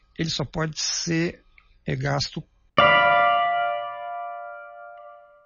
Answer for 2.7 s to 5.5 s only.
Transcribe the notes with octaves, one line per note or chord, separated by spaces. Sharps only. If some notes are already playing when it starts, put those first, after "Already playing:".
D5 F5 B5